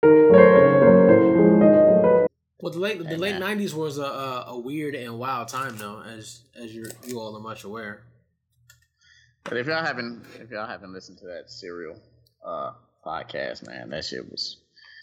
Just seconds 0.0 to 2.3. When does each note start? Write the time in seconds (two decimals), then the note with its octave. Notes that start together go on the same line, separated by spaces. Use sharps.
0.03 D#3 A#4
0.29 F#3 A3 C#5
0.38 C5
0.56 C#3 C#5
0.82 F#3 A#3 C5
1.08 A2 C5
1.35 F3 G#3
1.61 D#3 D#5
1.87 F#3 A3
2.04 B4